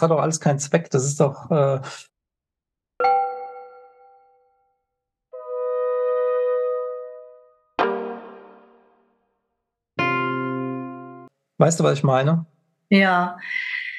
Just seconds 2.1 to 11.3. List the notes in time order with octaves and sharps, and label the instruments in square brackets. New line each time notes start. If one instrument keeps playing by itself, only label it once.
[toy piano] B4 G5
[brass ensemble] B4 D#5
[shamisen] F3 G3 A#3
[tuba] C3 [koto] F4